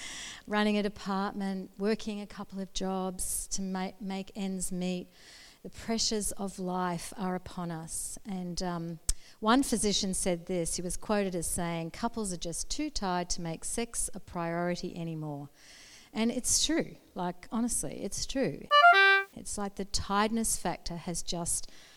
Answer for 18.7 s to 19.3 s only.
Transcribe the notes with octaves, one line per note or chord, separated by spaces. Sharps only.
D5
F5
G4